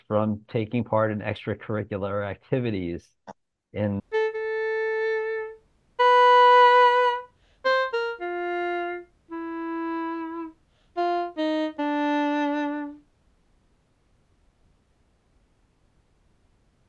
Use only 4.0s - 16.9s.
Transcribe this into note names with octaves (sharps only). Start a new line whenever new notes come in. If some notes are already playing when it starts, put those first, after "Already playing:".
A4
A4
B4
C5
A#4
F4
E4
F4
D#4
D4